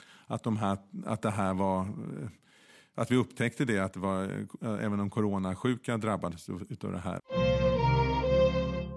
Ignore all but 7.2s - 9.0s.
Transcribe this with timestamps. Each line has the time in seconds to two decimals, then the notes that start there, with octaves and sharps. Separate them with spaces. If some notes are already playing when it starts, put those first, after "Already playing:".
7.31 C2 A#2 F3 C5
7.78 C2 C3 D#3 A#4
8.25 C#2 C3 F3 C5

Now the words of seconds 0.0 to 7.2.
att, de här, att det här var eh, att vi upptäckte det, att det var, eh, även de coronasjuka drabbades av det här.